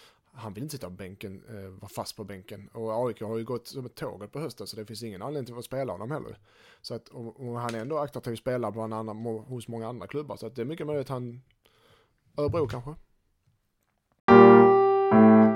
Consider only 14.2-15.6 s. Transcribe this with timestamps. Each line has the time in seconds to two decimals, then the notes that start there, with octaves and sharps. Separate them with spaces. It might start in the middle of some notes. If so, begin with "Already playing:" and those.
14.28 A#2 G3 A#3 G4
15.11 A2 A3